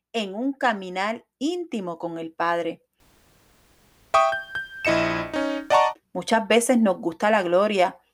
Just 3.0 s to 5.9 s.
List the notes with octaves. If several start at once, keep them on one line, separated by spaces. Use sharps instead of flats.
E5 G5 C#6 D#6
G6
G6
A#1 E4 D#5 C#7 E7
C#4 D#4
D5 D#5 F#5 A5 A#5 C#6